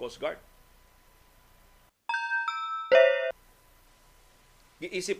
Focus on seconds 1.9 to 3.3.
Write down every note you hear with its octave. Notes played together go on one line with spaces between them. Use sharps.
A#5 G6
E6
C5 C#5 E5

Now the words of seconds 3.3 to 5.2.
Giisip